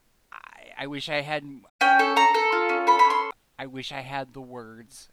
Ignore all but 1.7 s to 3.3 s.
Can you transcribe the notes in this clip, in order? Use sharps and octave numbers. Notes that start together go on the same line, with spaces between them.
C#4 G5
A4
A4 A#5
A4
F4
C#4
A4 B5
B5
C#4
C6